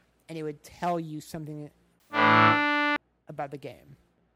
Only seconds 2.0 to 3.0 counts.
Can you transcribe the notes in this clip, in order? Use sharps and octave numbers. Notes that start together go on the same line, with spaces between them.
A2 E3 D4